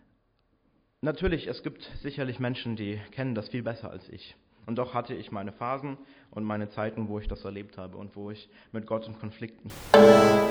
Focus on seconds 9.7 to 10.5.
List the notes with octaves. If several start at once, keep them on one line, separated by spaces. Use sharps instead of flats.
A2 C3 G#3 E4 A4 D5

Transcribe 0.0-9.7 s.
natürlich, es gibt sicherlich Menschen, die kennen das viel besser als ich. Und doch hatte ich meine Phasen und meine Zeiten, wo ich das erlebt habe und wo ich mit Gott in Konflikten